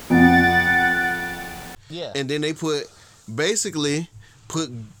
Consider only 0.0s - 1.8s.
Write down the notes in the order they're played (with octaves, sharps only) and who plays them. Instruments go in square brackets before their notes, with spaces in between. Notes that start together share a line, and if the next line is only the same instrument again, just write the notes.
[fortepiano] F2 [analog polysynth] F#5 A6 D7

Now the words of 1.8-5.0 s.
yeah, And then they put basically put